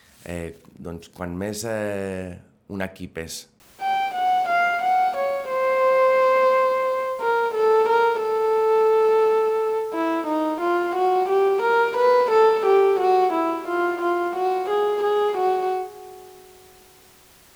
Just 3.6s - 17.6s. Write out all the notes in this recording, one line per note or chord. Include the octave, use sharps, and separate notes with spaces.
G5
F#5
F5
F#5
C#5
C5
A#4
A4
A#4
A4
E4
D#4
F4
F#4
G4
A#4
B4
A4
G4
F#4
E4
F4
F4
F#4
G#4
G#4
F#4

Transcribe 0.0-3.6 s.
Eh, doncs quan més eh, un equip és